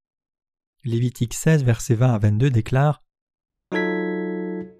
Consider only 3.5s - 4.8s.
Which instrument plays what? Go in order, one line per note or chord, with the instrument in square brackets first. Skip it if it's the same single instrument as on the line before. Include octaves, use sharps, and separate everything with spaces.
[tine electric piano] F#3 D#4 F4 A4 G#6 B6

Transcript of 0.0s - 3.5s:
Lévitique 16, versets 20 à 22 déclare